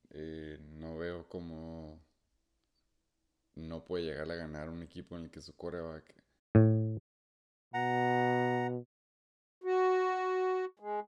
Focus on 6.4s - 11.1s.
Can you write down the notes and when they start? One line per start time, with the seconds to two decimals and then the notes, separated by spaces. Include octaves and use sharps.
6.55 A2
7.74 B2 F#5 A#5
9.64 F#4
10.80 G#3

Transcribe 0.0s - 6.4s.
Eh, no veo cómo no puede llegar a ganar un equipo en el que su quarterback